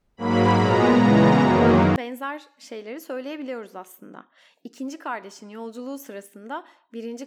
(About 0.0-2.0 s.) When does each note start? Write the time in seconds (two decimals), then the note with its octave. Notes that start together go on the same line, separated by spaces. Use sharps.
0.17 G#2 F#3 A#3 B5
0.58 A#2 G#3 B3 A#5
0.99 C#3 E3 G#3 B3 A#5
1.39 F#2 D#3 F#3 A#3